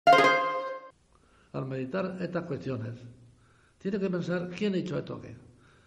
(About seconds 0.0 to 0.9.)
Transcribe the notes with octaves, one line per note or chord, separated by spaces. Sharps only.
F5
C5
G#4
C5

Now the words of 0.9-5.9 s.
al meditar estas cuestiones, tiene que pensar quién ha hecho esto qué.